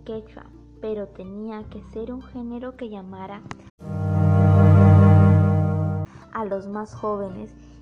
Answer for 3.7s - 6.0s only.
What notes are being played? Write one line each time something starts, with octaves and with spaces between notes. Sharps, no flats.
G2 D#3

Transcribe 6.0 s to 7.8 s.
a los más jóvenes